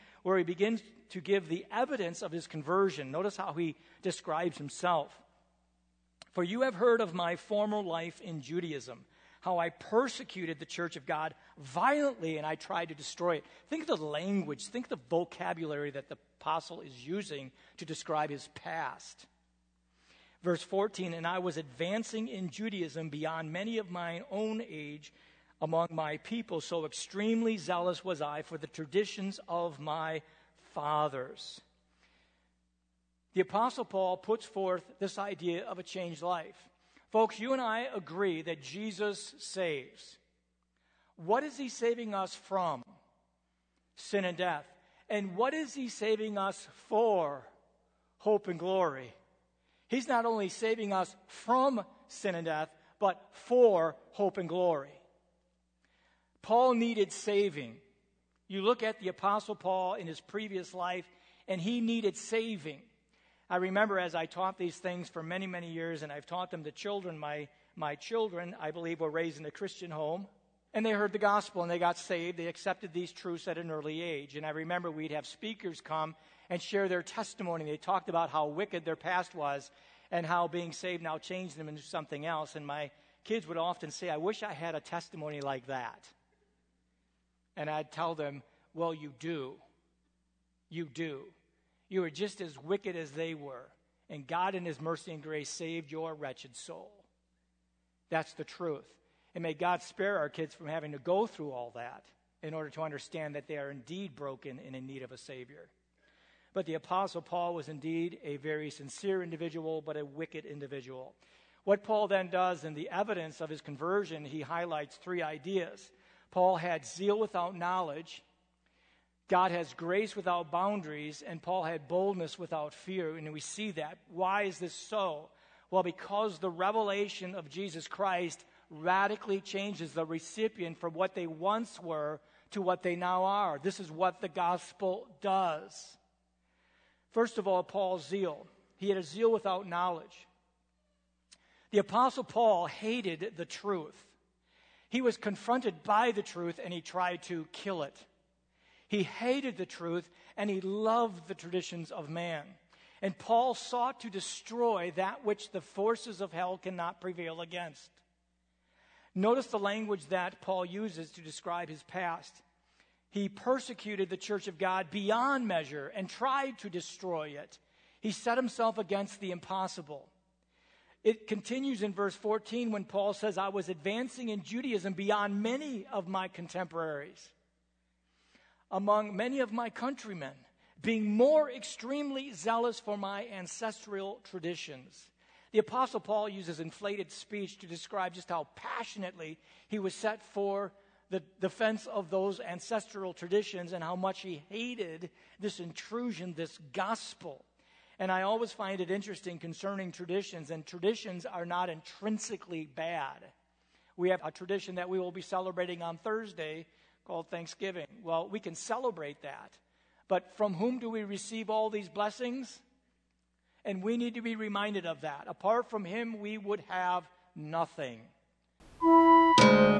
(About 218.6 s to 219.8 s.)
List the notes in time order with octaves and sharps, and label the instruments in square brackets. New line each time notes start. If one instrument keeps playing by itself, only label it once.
[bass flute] E4 [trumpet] B5
[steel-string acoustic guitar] D2 G#3 [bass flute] C5